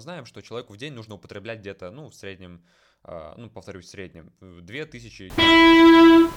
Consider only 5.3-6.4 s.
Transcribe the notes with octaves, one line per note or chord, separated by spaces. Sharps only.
E4